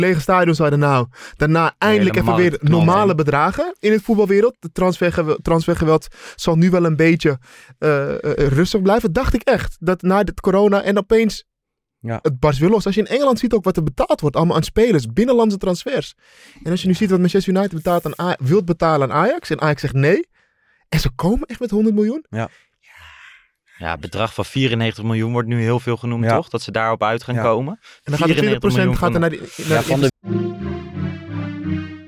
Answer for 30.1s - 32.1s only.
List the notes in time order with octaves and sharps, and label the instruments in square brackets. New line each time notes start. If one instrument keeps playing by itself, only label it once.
[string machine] A2 E3 G3 F4
E2 C#3 E3 G3 F4
F#2 D3 F#3 E4
G#2 E3 G3 D4
F#2 D#3 F#3 D#4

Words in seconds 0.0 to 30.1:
lege stadions hadden. Nou, daarna eindelijk even weer normale bedragen in het voetbalwereld. De transfergew- transfergeweld zal nu wel een beetje eh, rustig blijven. Dacht ik echt. Dat na dit corona en opeens Ja. het barst weer los. Als je in Engeland ziet ook wat er betaald wordt, allemaal aan spelers, binnenlandse transfers. En als je nu ziet wat Manchester United betaalt aan A- wilt betalen aan Ajax en Ajax zegt nee. En ze komen echt met 100 miljoen. Ja, bedrag van 94 miljoen wordt nu heel veel genoemd, Ja. toch? Dat ze daarop uit gaan Ja. komen. En dan gaat er 94 20% gaat er miljoen naar, die, naar ja, de van de investering.